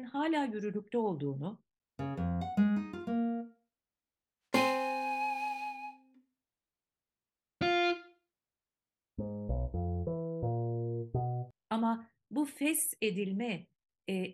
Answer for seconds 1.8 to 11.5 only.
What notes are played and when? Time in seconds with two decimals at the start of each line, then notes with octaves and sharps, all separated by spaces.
1.99 C#3
2.17 F2
2.41 F#5
2.57 G#3
2.76 D#4
2.93 F4
3.07 A#3
4.54 C4 G#5
7.62 F4
9.18 G#2
9.49 B1
9.74 F2
10.07 E3
10.43 A#2
11.14 B2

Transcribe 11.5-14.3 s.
ama bu fes edilme e,